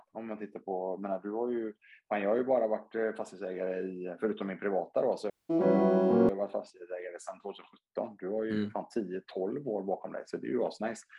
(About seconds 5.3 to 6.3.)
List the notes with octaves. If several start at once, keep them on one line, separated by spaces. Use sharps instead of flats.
E3
F#3 G3 C#4 E4 B4
A#2 A#3 C#4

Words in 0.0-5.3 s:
Om man tittar på, men du har ju, fan, jag har ju bara varit eh, fastighetsägare i, förutom min privata då, så har